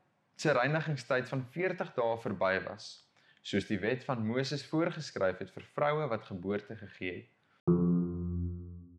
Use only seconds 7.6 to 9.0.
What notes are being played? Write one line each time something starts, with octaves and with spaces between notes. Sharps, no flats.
F2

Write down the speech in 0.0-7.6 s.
se reinigingstyd van 40 dae verby was, soos die wet van Moses voorgeskryf het vir vroue wat geboorte gegee het,